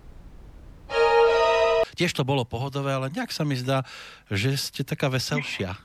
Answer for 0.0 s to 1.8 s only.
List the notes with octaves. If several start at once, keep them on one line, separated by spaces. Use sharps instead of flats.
A#4 C#5 D#5 G#5 F6
A#4 C5 E5 A#5 B5 D#6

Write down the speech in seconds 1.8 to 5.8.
Tiež to bolo pohodové, ale nejak sa mi zdá, že ste taká veselšia.